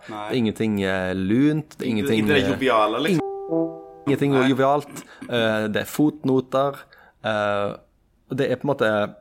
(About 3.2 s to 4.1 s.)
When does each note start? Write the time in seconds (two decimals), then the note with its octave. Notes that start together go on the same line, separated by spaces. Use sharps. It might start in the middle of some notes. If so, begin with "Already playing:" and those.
Already playing: G4
3.50 E3